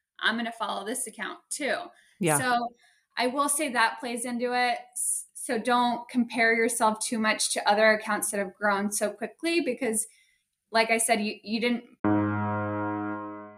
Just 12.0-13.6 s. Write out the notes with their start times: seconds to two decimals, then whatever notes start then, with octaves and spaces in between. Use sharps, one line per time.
12.04 G#2